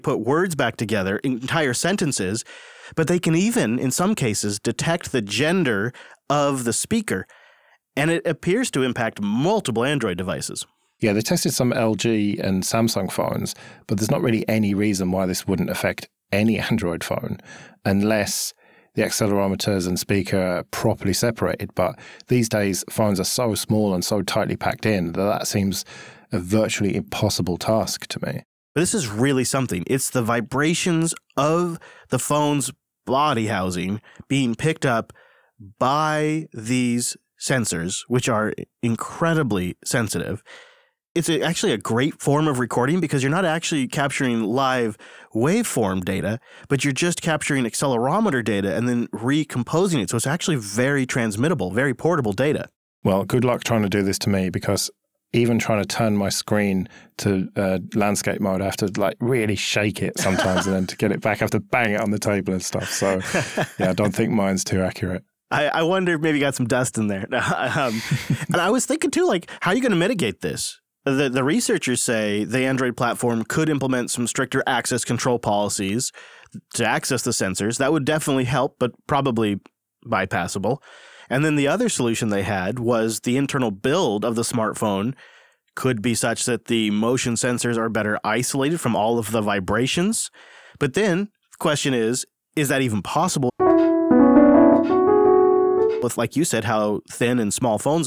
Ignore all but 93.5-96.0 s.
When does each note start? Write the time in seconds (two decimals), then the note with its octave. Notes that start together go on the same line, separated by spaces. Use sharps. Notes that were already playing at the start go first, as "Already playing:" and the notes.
93.60 F#4
93.66 E4
94.11 B3
94.19 C#4
94.36 D4
94.54 E4
94.71 E4
94.89 F#4
95.07 G#4
95.25 F#4
95.77 A4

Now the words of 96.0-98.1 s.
with, like you said, how thin and small phones